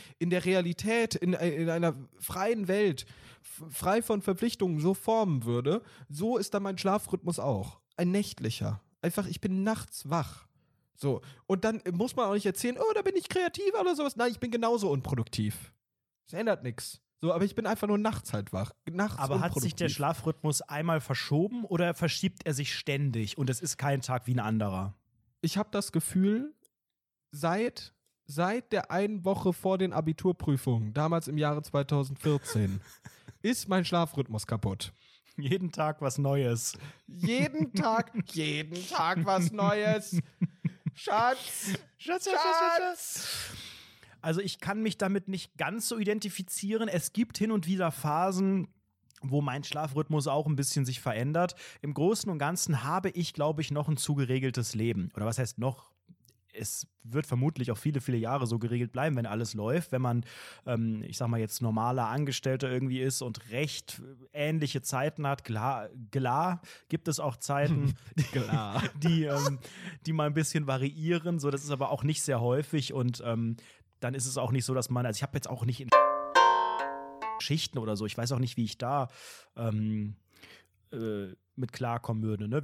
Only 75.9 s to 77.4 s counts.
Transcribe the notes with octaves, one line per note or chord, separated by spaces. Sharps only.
C#3 C5 D5
F#3 A3 A#4 C5
C#3
A3